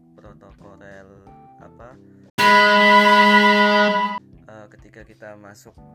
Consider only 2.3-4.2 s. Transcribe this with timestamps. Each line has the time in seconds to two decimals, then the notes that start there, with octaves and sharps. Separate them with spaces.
2.39 G#3 B5